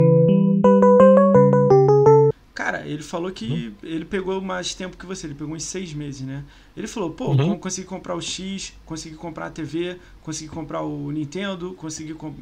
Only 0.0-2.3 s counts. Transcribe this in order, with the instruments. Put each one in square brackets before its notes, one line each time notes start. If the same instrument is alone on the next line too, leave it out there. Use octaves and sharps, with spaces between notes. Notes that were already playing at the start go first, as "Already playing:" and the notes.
Already playing: [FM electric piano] C#3 E3 B4
G3
G3 B4
B4
G3 C5
C#5
C#3 B4
B4
C#3 G4
G#4
C#3 A4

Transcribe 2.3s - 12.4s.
Cara, ele falou que ele pegou mais tempo que você, ele pegou uns seis meses, né? Ele falou, pô, Uhum. como consegui comprar o X, consegui comprar a TV, consegui comprar o Nintendo, consegui comprar.